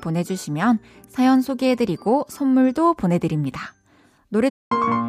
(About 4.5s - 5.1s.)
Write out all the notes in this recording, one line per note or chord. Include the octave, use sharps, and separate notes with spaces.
A#3 C6
C#6
A#2 C6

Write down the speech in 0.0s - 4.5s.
보내주시면 사연 소개해드리고 선물도 보내드립니다. 노래